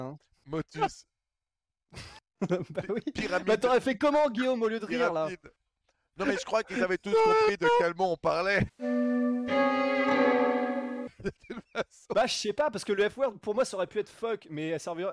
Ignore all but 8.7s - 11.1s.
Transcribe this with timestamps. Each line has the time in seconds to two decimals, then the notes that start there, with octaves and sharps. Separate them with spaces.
8.81 B3 D5
9.48 C4 C#4 G#4 C#5
10.08 B3 D4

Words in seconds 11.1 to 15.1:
de toute façon. Bah, je sais pas, parce que le F-word, pour moi, ça aurait pu être fuck, mais ça veut...